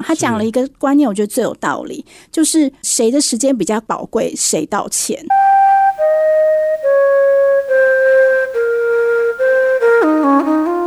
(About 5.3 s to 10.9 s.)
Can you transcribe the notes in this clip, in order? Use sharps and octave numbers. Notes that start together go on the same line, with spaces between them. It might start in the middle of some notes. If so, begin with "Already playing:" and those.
Already playing: G5
D#5
C#5
C5
A#4
C5
A#4
D#4
C#4
F4
D#4
F4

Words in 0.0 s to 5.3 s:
他讲了一个观念，我觉得最有道理，就是谁的时间比较宝贵，谁道歉。